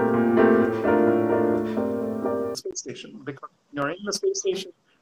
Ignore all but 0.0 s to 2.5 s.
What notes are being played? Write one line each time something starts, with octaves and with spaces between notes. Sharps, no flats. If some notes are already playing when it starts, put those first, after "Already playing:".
Already playing: A#2 A3 C4 G4 A#4
A#2
A3 C4 G4 A#4
A2
A3 D4 F4 A#4
A2
A3 D4 F4 A#4
A3
C4 G4 A#4 D5
A3
C4 G4 A#4 D5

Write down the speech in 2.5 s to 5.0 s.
space station. Because you're in the space station,